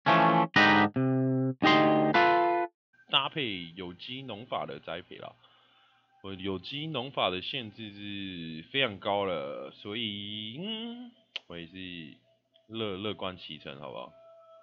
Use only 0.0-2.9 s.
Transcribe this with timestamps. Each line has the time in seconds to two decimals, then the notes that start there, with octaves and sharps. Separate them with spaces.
0.06 E3 F3 A3 C#4
0.56 G#2 D3 D#4 G4 B4 A#5
0.96 C3
1.62 D2 D#4 G4 D#5 C6
2.14 F4 A4 B4